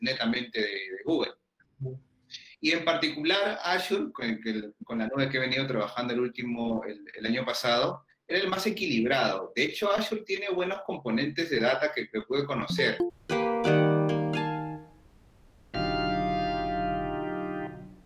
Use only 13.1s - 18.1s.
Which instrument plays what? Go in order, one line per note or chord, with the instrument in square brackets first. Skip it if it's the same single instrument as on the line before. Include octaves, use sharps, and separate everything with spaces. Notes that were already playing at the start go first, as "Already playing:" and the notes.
[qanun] A#3 G4 B4
D#3 G3 F#5 D6
A#3
F5 G#5 A5
[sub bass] F#1 [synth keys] B2 D3 F#3 [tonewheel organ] D#4 F4 G4 [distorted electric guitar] F5